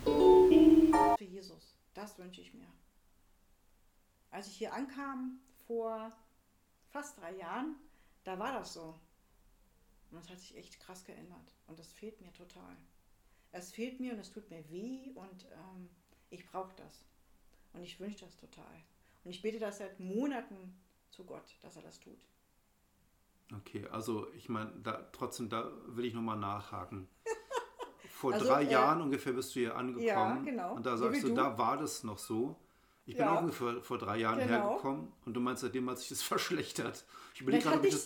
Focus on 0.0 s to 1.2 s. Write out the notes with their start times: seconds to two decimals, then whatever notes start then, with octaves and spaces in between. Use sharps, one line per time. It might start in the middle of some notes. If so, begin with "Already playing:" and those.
0.06 D4 A4 B4
0.20 F#4 A#4 A5
0.51 D#4 E4
0.93 G#4 C#5 F5 A5 A#5 D6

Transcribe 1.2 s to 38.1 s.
für Jesus. Das wünsche ich mir. Als ich hier ankam, vor fast drei Jahren, da war das so. Und das hat sich echt krass geändert. Und das fehlt mir total. Es fehlt mir und es tut mir weh und ähm, ich brauche das. Und ich wünsche das total. Und ich bete das seit Monaten zu Gott, dass er das tut. Okay, also ich meine, da, trotzdem, da will ich nochmal nachhaken. Vor Also, drei äh, Jahren ungefähr bist du hier angekommen. Ja, genau. Und da sagst du, du. da war das noch so. Ich bin Ja. auch ungefähr vor drei Jahren Genau. hergekommen und du meinst, seitdem hat sich das verschlechtert. Ich überlege gerade, ob ich das